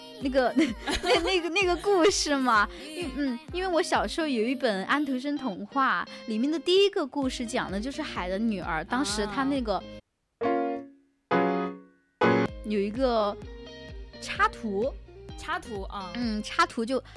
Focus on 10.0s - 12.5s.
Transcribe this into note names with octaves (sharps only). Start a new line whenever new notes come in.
A#3 C#4 F4
F#3 C#4 F4 G#4 B4
A#2 F#3 C#4 G#4 B4